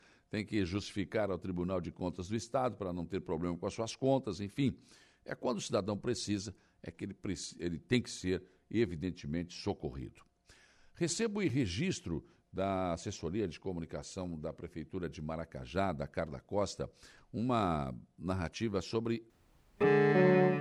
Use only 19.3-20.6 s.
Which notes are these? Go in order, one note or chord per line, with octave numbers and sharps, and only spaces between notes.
D3 G#3 G#4
F#3